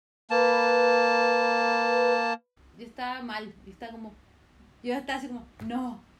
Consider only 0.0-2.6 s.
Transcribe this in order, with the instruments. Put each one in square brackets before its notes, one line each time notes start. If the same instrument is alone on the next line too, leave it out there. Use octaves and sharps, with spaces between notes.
[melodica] A#3 A5 [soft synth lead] B4